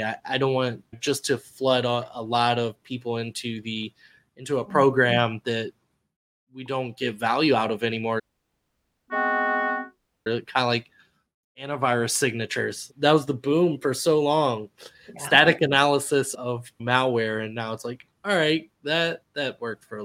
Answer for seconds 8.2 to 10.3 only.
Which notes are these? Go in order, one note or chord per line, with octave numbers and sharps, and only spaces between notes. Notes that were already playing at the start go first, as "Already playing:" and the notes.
G#3 B3 C4 F#4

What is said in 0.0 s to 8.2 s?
I, I don't want just to flood a, a lot of people into the, into a program that we don't get value out of anymore.